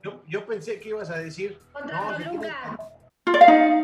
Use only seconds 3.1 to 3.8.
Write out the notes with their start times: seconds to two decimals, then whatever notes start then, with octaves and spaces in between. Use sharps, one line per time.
3.27 F4
3.34 D5
3.41 F5
3.48 D#4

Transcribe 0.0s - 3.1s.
Yo, yo, pensé que ibas a decir. Contra Toluca.